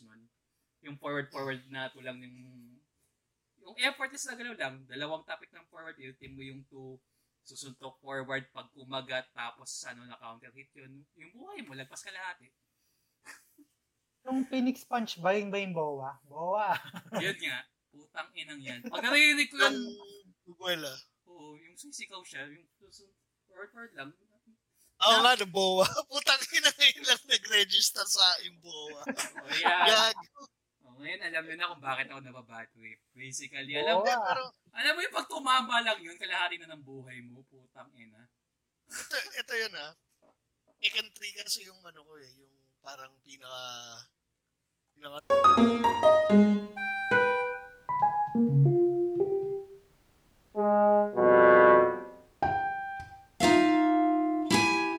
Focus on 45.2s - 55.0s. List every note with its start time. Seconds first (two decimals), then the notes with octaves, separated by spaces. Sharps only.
45.30 C#5
45.44 D#6
45.57 A#3
45.84 A#5
46.03 D#5
46.30 G#3
46.77 G5
47.11 B4
47.89 B5
48.02 G#5
48.35 A#3
48.49 C#3
48.66 F4
49.20 G4
50.56 G#3
51.16 F2 B2 G3
52.42 G5
53.40 D#4 F4 E5 F5
54.50 E4 G4 G#5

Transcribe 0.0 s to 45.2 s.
nun. Yung forward-forward na to lang yung yung effortless na galaw lang, dalawang topic ng forward, ultim mo yung two, susuntok forward pag kumagat, tapos ano na counter hit yun. Yung buhay mo, lagpas ka lahat eh. Yung Phoenix Punch ba yung ba yung bowa? Bowa. Yun nga, putang inang yan. Pag narinig ko Yung yun, Buwela. oo, yung sisikaw siya, yung forward lang, Oo nga, no, boa. Putang ina ngayon lang nag-register sa yung boa. oh, yan. Gag. Oh, ngayon alam niyo na kung bakit ako nababatway. Basically, alam, Bowa. Pero alam mo yung pag tumama lang yun, kalahati na ng buhay mo, putang ina. ito, ito yun ah. 3 kasi yung ano ko eh, yung parang pinaka pinaka